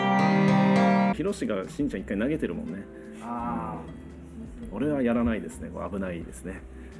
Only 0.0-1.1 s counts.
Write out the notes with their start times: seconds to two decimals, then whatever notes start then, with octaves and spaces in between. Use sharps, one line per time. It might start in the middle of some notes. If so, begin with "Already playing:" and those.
Already playing: C3 G3 A#3 G4
0.19 D#3
0.48 C3
0.76 A#3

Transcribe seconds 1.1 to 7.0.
ヒロシがしんちゃん一回投げてるもんね。あ俺はやらないですね。危ないですね。